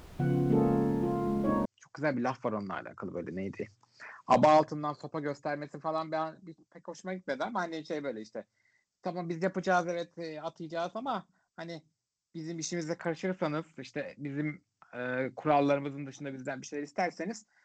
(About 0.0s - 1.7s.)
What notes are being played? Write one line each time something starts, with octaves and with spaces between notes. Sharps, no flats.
C#3 F3 B3 F4 F#5
G#3 A#3 C#4 F4 G#4 A4
F4
G#3
A#3 C4 D4 D#4 C#5